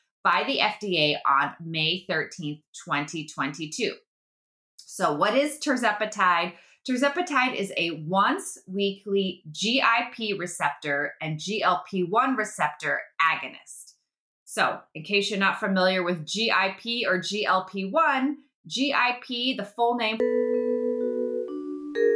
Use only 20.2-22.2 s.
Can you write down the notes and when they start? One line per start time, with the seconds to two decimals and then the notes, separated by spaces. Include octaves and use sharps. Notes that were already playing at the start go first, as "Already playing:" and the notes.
Already playing: B3 A4 B4
20.54 B3
21.01 F#4
21.48 D4
21.95 F#4 G#4 A#4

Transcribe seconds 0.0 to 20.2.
by the FDA on May 13th, 2022. So, what is tirzepatide? Tirzepatide is a once weekly GIP receptor and GLP 1 receptor agonist. So, in case you're not familiar with GIP or GLP 1, GIP, the full name